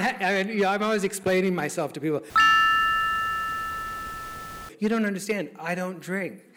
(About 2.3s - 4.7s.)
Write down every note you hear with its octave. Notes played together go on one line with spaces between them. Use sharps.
E6 A6 F7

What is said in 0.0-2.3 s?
Ha- I mean, you know, I'm always explaining myself to people.